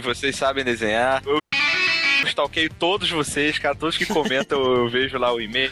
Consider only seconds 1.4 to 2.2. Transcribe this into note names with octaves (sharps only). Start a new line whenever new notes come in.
C#4
D4
E4
F#4
E4
C#4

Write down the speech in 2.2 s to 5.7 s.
stalkeio todos vocês, cara, todos que comentam, eu vejo lá o e-mail,